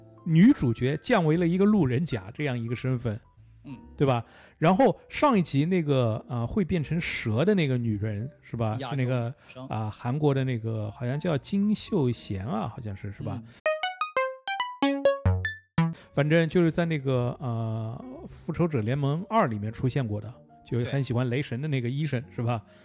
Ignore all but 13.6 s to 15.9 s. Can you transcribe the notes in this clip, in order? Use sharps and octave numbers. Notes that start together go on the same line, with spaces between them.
D#5
F#5
D#6
C5
G5
B5
C#4
C#5
F#2
A6
E3